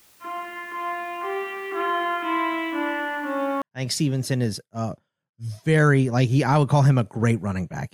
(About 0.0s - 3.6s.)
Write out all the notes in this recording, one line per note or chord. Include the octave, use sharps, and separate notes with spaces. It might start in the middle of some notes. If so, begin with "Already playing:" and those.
F4
F4
G4
F4
E4
D4
C#4